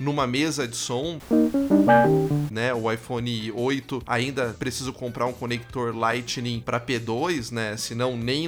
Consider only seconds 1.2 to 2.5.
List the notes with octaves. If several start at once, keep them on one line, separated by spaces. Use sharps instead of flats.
A#3 D#4
C#4
G3 D4 D#4
C3 A#3 D5 G#5 G6
D#3 C#4 G4
D3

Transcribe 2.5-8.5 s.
né? O iPhone 8 ainda preciso comprar um conector Lightning para P2, né? Senão nem